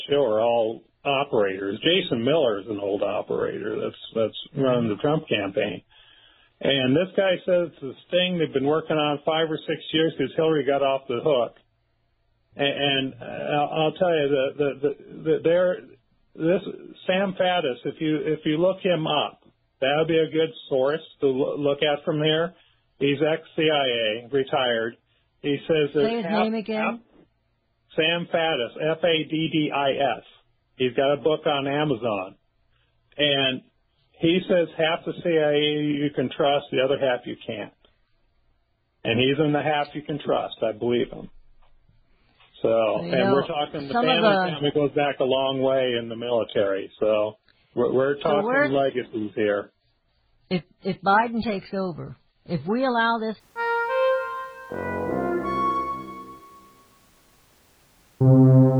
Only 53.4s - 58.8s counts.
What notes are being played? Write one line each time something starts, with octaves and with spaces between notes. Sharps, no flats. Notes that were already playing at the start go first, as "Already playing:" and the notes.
A#4
C5
F#1 B4
C2 F4
C2 C#6
C3